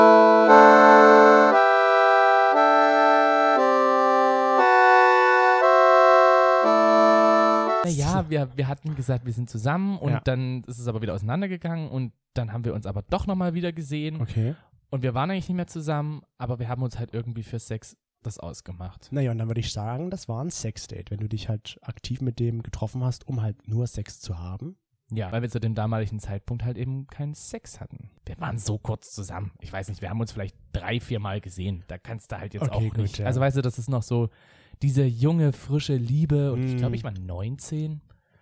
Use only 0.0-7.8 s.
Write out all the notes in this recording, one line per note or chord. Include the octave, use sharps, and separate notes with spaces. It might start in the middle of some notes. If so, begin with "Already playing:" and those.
Already playing: A3 E4 B4
A3 D4 A4 C5 F#5
G4 B4 E5 G5
D4 A4 E5 G5
C4 G4 D5
F#4 B4 F#5 A5
F#4 C5 E5
A3 E4 A4 D5
F#4 A4 E5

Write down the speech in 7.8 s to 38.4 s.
Naja, wir, wir hatten gesagt, wir sind zusammen und Ja. dann ist es aber wieder auseinandergegangen und dann haben wir uns aber doch nochmal wieder gesehen Okay. und wir waren eigentlich nicht mehr zusammen, aber wir haben uns halt irgendwie für Sex das ausgemacht. Naja, und dann würde ich sagen, das war ein Sexdate, wenn du dich halt aktiv mit dem getroffen hast, um halt nur Sex zu haben. Ja, weil wir zu dem damaligen Zeitpunkt halt eben keinen Sex hatten. Wir waren so kurz zusammen. Ich weiß nicht, wir haben uns vielleicht drei, vier Mal gesehen. Da kannst du halt jetzt Okay, auch gut, nicht. ja. Also weißt du, das ist noch so diese junge, frische Liebe. Und ich Mm. glaube, ich war 19.